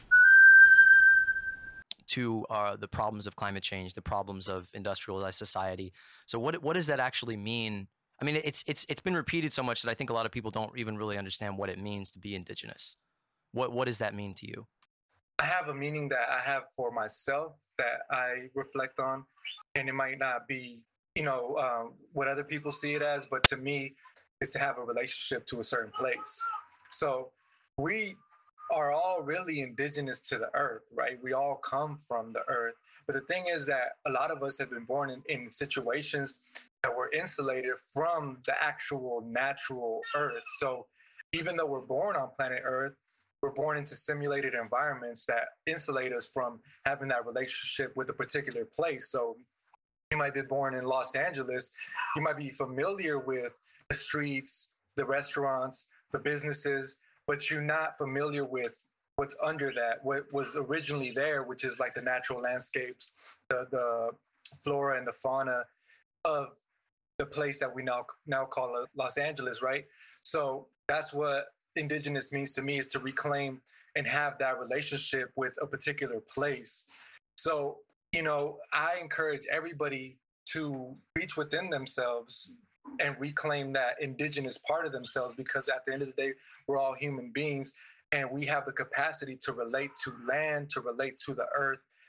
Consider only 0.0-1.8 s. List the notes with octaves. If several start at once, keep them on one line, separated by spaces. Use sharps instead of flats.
F#6
G6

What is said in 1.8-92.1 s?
to uh, the problems of climate change, the problems of industrialized society. So what what does that actually mean I mean, it's it's it's been repeated so much that I think a lot of people don't even really understand what it means to be indigenous. What what does that mean to you? I have a meaning that I have for myself that I reflect on, and it might not be you know um, what other people see it as, but to me, is to have a relationship to a certain place. So we are all really indigenous to the earth, right? We all come from the earth. But the thing is that a lot of us have been born in, in situations that we're insulated from the actual natural earth. So even though we're born on planet Earth, we're born into simulated environments that insulate us from having that relationship with a particular place. So you might be born in Los Angeles, you might be familiar with the streets, the restaurants, the businesses, but you're not familiar with what's under that, what was originally there, which is like the natural landscapes, the, the flora and the fauna of the place that we now now call Los Angeles, right? So that's what indigenous means to me is to reclaim and have that relationship with a particular place. So, you know, I encourage everybody to reach within themselves and reclaim that indigenous part of themselves because at the end of the day, we're all human beings and we have the capacity to relate to land, to relate to the earth